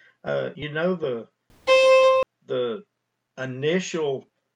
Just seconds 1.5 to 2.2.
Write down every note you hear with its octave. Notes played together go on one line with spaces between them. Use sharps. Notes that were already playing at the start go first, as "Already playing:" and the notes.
C5